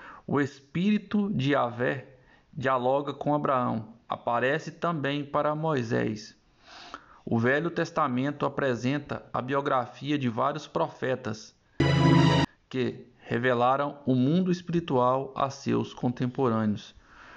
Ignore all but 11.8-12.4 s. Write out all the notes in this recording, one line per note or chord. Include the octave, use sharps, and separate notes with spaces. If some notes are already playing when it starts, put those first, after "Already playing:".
Already playing: F2 C#3 E3 B5
A#5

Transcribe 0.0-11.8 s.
O espírito de Yahvé dialoga com Abraão, aparece também para Moisés. O Velho Testamento apresenta a biografia de vários profetas